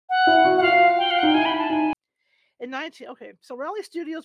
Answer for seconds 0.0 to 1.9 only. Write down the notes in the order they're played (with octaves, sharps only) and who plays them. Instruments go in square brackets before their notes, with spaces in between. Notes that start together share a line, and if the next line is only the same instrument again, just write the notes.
[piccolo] F#5
[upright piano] E4
F#4
[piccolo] F#5
[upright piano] F4 [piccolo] F5
[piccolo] G5
F5
F#5
[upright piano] D#4 [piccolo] G5
[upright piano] E4 [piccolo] G#5
[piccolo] B5
A5
[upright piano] D#4 [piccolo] G#5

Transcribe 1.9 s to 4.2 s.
In 19 okay, so Raleigh Studios,